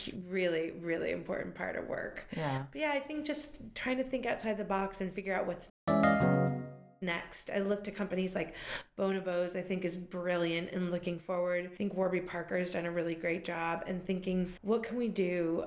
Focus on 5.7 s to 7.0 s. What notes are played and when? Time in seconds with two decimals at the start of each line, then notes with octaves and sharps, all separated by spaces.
5.88 E3 G#3 C#4 D5 E5
6.03 D#5 F5
6.20 C#3 F#3 B3